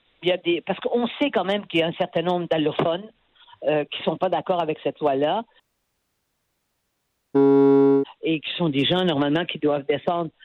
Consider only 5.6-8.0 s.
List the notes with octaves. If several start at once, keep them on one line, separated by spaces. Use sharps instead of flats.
C#3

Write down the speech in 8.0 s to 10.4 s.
et qui sont des gens normalement qui doivent descendre